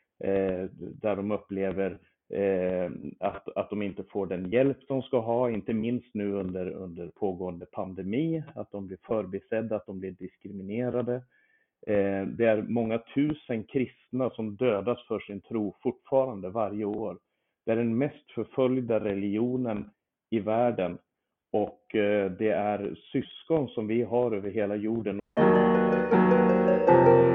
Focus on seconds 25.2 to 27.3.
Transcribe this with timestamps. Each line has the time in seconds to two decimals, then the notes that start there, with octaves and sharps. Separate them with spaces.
25.37 D#2 D#3 F#3 D#5
25.55 D5
25.75 B4
25.92 B4
26.11 D#2 D#3 F#3 A#4
26.31 B4
26.49 C5
26.68 C#5
26.87 F2 C3 F3 C5
27.06 A#4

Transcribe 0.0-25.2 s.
eh, där de upplever eh, att, att de inte får den hjälp de ska ha, inte minst nu under, under pågående pandemi, att de blir förbisedda, att de blir diskriminerade. Eh, det är många tusen kristna som dödas för sin tro fortfarande varje år. Det är den mest förföljda religionen i världen. Och eh, det är syskon som vi har över hela jorden.